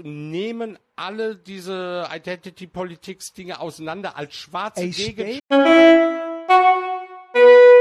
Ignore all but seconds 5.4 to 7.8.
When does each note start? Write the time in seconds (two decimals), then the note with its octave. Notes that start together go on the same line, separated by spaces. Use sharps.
5.51 C#4
5.65 E4
6.49 F#4
7.35 B4